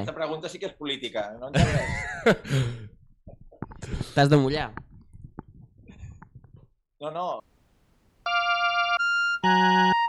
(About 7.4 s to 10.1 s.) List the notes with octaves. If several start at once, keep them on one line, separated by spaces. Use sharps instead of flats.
F5 D6 F6
F6
F#3 G#5 A#5 F#6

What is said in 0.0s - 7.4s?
aquesta pregunta sí que és política, no en sé res. T'has de mullar? No, no,